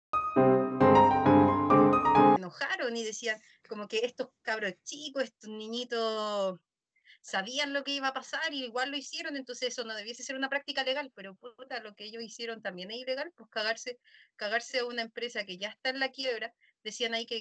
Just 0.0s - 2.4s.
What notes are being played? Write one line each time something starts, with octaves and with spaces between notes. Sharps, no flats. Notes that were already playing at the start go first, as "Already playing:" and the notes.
D#6
C3 G3 C4
G2 D3 G#3 C4 C6
A#5
G5
G2 D3 G#3 C4 G#5
C6
D3 G#3 C4 D6
D#6
A#5
D3 G#3 C4 G#5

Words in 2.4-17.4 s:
enojaron y decían como que estos cabros chicos, estos niñitos sabían lo que iba a pasar y igual lo hicieron, entonces eso no debiese ser una práctica legal, pero puta, lo que ellos hicieron también es ilegal, pues cagarse, cagarse a una empresa que ya está en la quiebra, decían ahí que